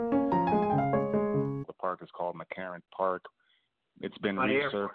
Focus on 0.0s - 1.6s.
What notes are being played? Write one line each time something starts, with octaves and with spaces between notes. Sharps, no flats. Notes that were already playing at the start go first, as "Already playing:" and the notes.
Already playing: A#3
C#4
F3 A#5
G#3 G#5
G#5
C#3 G5
F5
G#3 C#5
G#3
C#3